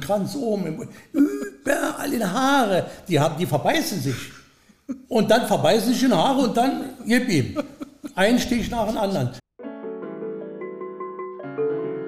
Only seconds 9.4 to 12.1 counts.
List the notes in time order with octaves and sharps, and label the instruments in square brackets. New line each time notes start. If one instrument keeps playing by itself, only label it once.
[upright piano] B3
[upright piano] A3 C#4 [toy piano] D5
[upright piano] F#3 A3 [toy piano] A4
[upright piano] E3 G3 [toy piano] F#4
[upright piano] G3 B3 [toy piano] A4
[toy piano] D5
F#4
F#4
F#4
F#4
[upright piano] C#3 [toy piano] D5
[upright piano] D3 [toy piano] A4
[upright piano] E3
[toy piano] F#4
[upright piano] F#3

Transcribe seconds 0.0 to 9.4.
Kranz oben, im, überall in Haare. Die, haben, die verbeißen sich. Und dann verbeißen sich in Haare und dann gib ihm. Ein Stich nach dem anderen.